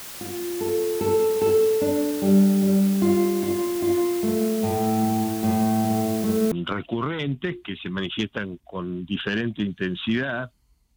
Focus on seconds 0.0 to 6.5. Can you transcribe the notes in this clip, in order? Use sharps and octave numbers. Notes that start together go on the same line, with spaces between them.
F4
A4
A4
A4
D4
G3
G3
F4
F4
F4
A3
A2
A3
A2
A3
A3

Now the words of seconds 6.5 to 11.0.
recurrentes que se manifiestan con diferente intensidad